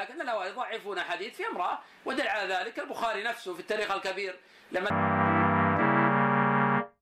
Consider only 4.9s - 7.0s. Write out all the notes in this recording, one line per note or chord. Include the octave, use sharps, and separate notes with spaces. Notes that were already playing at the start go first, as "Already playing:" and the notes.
Already playing: G2 E3 G3 A#3
E4
C#3 G3 A#3 E4